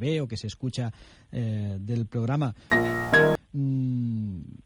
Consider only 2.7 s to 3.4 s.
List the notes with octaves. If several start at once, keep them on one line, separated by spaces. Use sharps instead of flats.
A#1 A#6
D#3 G#6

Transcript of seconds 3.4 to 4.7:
Mm,